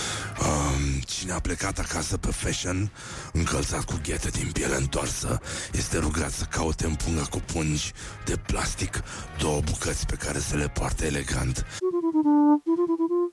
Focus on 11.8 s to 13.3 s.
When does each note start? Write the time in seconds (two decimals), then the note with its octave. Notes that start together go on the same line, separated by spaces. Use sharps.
11.81 F#4
11.92 F4
12.02 E4
12.13 D#4
12.24 D4
12.67 E4
12.77 F4
12.88 E4
12.98 E4
13.09 F4